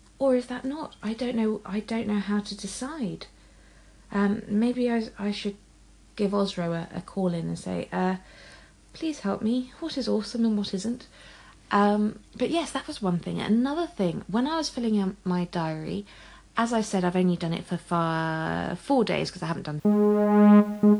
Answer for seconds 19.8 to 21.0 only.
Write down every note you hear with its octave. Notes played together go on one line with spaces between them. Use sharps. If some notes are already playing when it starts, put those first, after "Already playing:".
G#3
G#3